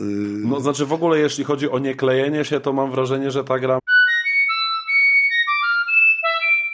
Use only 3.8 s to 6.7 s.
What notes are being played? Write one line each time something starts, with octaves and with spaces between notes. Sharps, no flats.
F#6
A#6
C#7
E6
C#7
A#6
D6
F6
E7
E5
D7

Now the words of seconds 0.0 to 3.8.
Yy... No znaczy w ogóle jeśli chodzi o nieklejenie się, to mam wrażenie, że ta gra